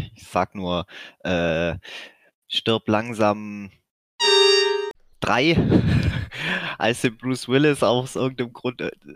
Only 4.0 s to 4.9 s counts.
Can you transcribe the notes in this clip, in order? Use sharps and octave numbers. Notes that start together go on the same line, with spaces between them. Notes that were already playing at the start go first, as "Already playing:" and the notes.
G4 G#4 A#5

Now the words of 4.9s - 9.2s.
drei, als sie Bruce Willis aus irgendeinem Grund eine,